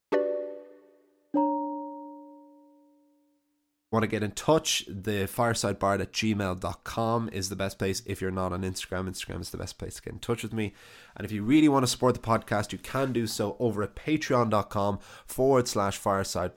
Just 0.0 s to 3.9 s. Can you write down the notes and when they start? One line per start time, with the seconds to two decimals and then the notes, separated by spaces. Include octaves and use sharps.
0.12 D4 F#4 G4 B4 D5
1.34 D4 C#5 A#5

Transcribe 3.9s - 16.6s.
want to get in touch, the firesidebard at gmail.com is the best place. If you're not on Instagram, Instagram is the best place to get in touch with me. And if you really want to support the podcast, you can do so over at patreon.com forward slash fireside